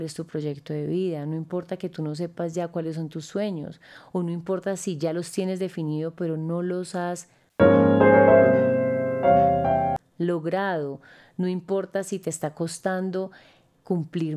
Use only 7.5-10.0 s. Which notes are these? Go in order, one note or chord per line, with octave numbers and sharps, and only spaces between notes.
G#2 F3 A#3 C#4 A#4 C#5
G#4 C5
A#4 C#5
C5 E5
C3 G3 A#3
E2 C3 G3 C#5 F5
E5 G5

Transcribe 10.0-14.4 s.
logrado, no importa si te está costando cumplir